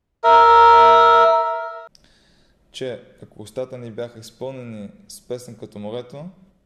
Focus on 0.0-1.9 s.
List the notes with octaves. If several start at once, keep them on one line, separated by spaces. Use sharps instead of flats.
A#4 E5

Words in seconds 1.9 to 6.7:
че ако устата ни бяха изпълнени с песен като морето,